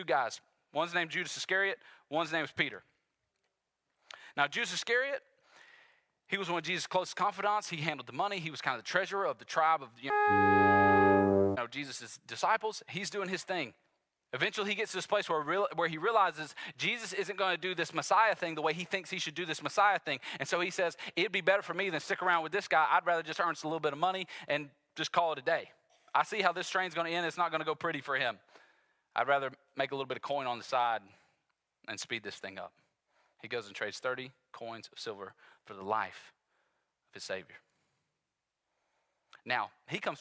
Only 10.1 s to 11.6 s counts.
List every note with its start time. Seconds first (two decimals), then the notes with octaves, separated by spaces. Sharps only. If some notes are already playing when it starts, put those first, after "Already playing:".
Already playing: G#4
10.30 G2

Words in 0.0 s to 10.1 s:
guys. One's named Judas Iscariot, one's name is Peter. Now, Judas Iscariot, he was one of Jesus' closest confidants. He handled the money. He was kind of the treasurer of the tribe of you